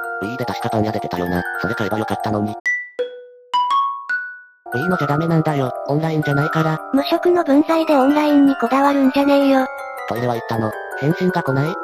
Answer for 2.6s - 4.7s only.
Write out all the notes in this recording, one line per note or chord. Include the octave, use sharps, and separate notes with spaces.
B6
B4
B5
C#6
F#6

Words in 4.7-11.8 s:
Wii のじゃダメなんだよ。オンラインじゃないから。無職の分際でオンラインにこだわるんじゃねえよ。トイレは行ったの。返信が来ない？